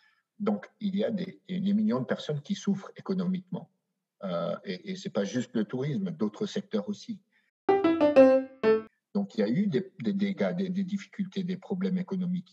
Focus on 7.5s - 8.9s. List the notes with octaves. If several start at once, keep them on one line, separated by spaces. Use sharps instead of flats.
G4
E4
D4
C4
A3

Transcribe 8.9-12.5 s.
Donc, il y a eu des, dégâts, des, difficultés, des problèmes économiques.